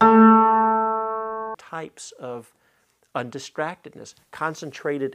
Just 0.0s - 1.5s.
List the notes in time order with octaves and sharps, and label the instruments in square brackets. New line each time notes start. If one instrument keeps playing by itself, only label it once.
[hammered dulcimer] A3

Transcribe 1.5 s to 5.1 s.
types of undistractedness concentrated